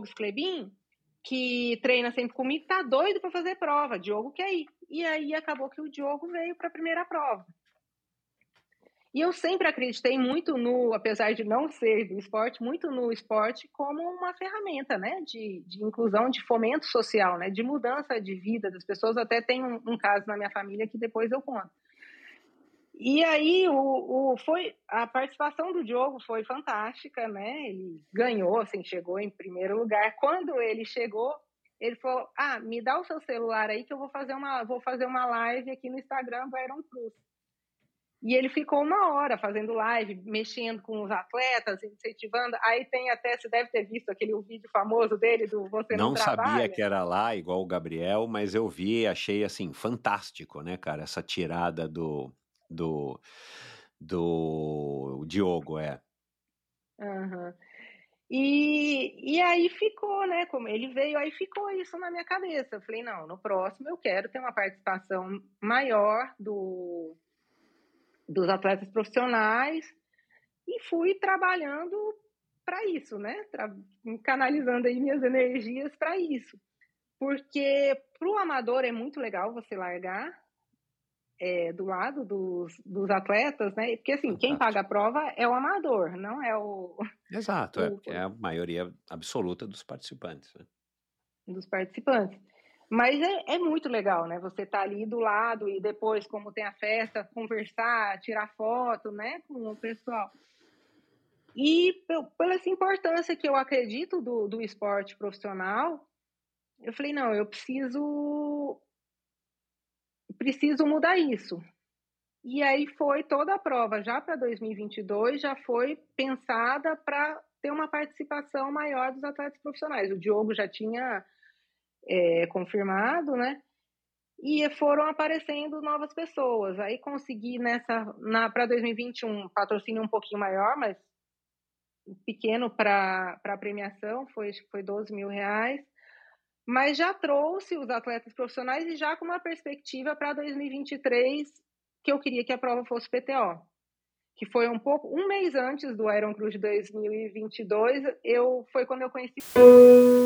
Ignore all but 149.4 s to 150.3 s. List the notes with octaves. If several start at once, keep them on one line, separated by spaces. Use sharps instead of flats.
B3